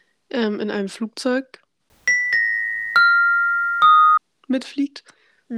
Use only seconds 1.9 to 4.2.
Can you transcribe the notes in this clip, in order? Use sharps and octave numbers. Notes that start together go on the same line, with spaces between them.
B6
A#6
F6
D#6